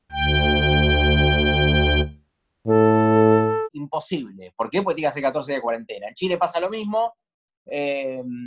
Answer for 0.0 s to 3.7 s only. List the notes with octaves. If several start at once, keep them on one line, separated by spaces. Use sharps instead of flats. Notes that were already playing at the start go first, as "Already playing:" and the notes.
D2 G5
A2 A4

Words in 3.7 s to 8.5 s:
Imposible. ¿Por qué? Porque tiene que hacer 14 días de cuarentena. En Chile pasa lo mismo. eh,